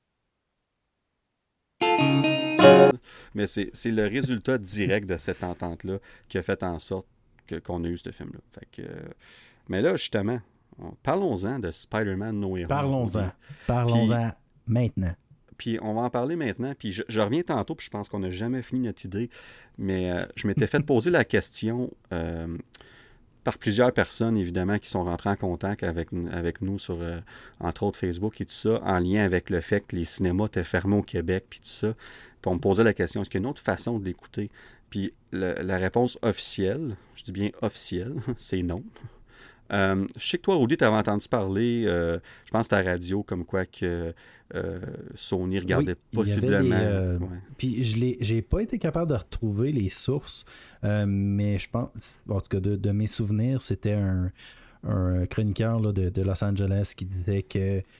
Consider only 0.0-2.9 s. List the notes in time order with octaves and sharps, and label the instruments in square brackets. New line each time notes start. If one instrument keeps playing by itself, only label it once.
[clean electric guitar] F4 A4
C#3 D#4
D#4
[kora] C#3 F4 [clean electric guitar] F#3 D#4 F#4